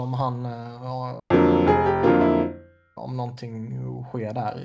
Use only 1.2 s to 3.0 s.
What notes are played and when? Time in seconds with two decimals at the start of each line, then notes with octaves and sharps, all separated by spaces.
1.30 F2 D3 F#3 A#3
1.67 F1 G#4
1.86 G4
2.03 F2 D3 F#3 A#3 F4
2.21 E4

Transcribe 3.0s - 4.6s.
om någonting sker där